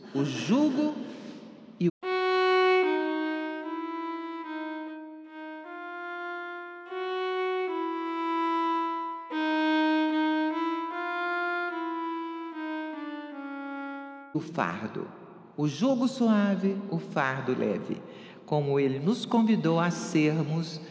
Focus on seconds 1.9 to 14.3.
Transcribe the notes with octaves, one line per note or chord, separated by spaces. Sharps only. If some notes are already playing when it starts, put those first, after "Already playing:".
F#4
D#4
E4
D#4
D#4
F4
F#4
E4
D#4
D#4
E4
F4
E4
D#4
D4
C#4